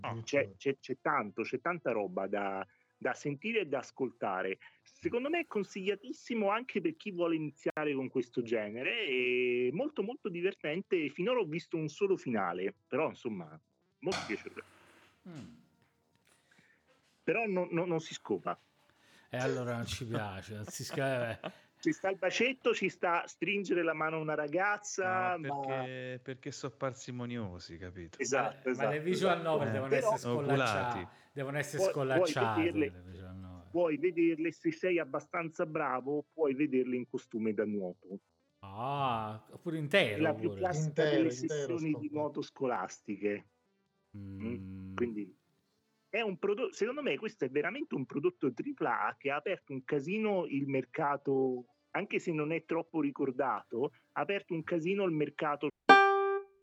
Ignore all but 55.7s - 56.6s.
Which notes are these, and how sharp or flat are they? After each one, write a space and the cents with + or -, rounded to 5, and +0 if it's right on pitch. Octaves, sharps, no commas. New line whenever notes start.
G4 +10